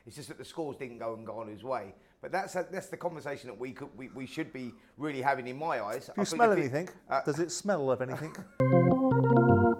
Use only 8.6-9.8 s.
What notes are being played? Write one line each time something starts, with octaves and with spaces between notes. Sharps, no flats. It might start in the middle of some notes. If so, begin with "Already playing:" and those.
Already playing: C3 C5
F3
C4
C3 A#4
A#4
A#3
F4
G2